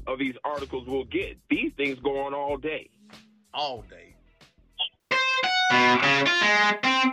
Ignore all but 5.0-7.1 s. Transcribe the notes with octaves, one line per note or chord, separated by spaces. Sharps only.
C5
F#5
B2
C#3
F4
G#3
C4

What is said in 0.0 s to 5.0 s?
of these articles we'll get. These things go on all day. all day.